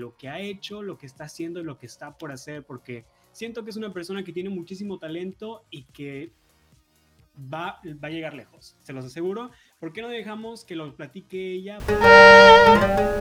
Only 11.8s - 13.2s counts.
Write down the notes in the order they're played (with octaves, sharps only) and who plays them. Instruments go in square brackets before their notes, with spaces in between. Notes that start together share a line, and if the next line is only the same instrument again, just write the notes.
[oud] G#3
[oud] G3 [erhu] A#4
[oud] G#3
F3
G3
G#3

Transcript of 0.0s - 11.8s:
lo que ha hecho, lo que está haciendo y lo que está por hacer, porque siento que es una persona que tiene muchísimo talento y que va, va a llegar lejos, se los aseguro. ¿Por qué no dejamos que lo platique ella?